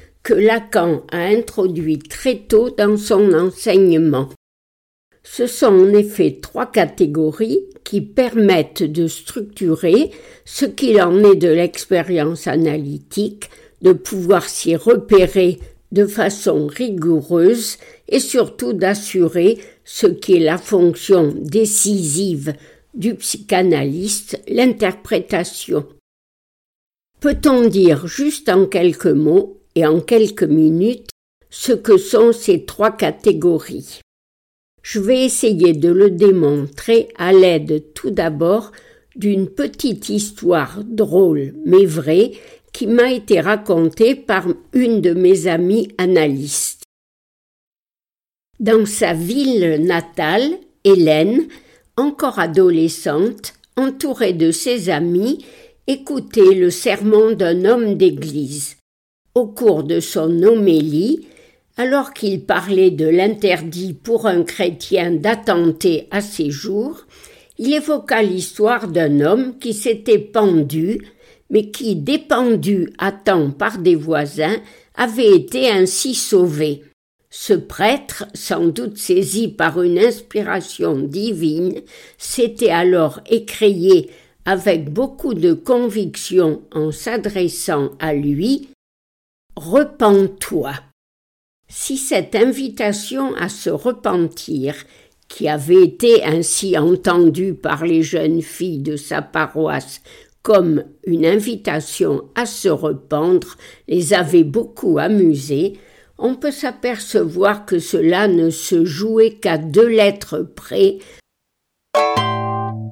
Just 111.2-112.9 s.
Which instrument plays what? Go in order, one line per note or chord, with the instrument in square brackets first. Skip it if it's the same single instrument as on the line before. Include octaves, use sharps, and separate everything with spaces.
[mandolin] E4 A4 C#6 [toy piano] D5 F#5 A5
[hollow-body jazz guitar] A2 [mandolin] G4 C6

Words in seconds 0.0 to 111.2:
que Lacan a introduit très tôt dans son enseignement. Ce sont en effet trois catégories qui permettent de structurer ce qu'il en est de l'expérience analytique, de pouvoir s'y repérer de façon rigoureuse et surtout d'assurer ce qui est la fonction décisive du psychanalyste, l'interprétation. Peut-on dire juste en quelques mots et en quelques minutes ce que sont ces trois catégories? Je vais essayer de le démontrer à l'aide tout d'abord d'une petite histoire drôle mais vraie qui m'a été racontée par une de mes amies analystes. Dans sa ville natale, Hélène, encore adolescente, entourée de ses amis, écoutait le sermon d'un homme d'église. Au cours de son homélie, alors qu'il parlait de l'interdit pour un chrétien d'attenter à ses jours, il évoqua l'histoire d'un homme qui s'était pendu, mais qui, dépendu à temps par des voisins, avait été ainsi sauvé. Ce prêtre, sans doute saisi par une inspiration divine, s'était alors écrié avec beaucoup de conviction en s'adressant à lui Repens-toi. Si cette invitation à se repentir, qui avait été ainsi entendue par les jeunes filles de sa paroisse comme une invitation à se rependre, les avait beaucoup amusées, on peut s'apercevoir que cela ne se jouait qu'à deux lettres près